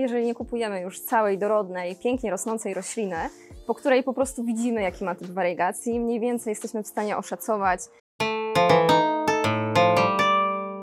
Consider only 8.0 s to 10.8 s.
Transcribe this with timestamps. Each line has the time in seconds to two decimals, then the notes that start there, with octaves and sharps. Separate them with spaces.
8.20 A3
8.55 F3
8.69 E3
8.89 D#4
9.28 A4
9.44 A2
9.75 F3
9.97 G3
10.19 D5